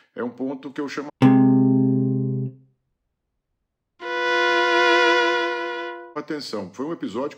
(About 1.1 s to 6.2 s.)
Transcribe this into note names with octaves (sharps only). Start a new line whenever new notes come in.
C3 G#3
F4 B4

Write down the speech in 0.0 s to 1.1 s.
é um ponto que eu chamo